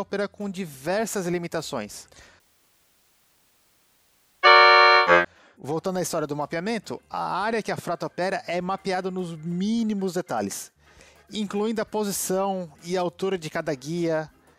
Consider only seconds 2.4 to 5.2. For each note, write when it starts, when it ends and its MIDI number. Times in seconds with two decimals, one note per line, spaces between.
4.44 5.01 66
4.44 5.01 70
4.44 5.01 73
4.44 5.01 74
5.08 5.18 41